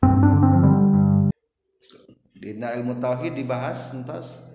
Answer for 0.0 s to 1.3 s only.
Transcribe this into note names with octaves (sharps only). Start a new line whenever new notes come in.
G2 C4
D4
D3
C4
F3
D3 G3
G2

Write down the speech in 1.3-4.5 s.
Di ilmu tauhid dibahas entas